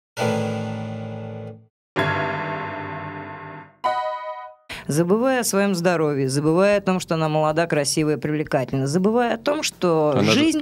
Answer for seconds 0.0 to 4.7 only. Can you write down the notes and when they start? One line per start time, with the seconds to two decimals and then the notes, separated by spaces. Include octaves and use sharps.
0.17 A1 A2 D#3 E3 D4 A#4
1.96 G#1 G2 D3 E5 F6 G#6
3.84 D#5 F#5 B5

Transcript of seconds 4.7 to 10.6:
забывая о своем здоровье, забывая о том, что она молода, красивая, привлекательна, забывая о том, что она, жизнь...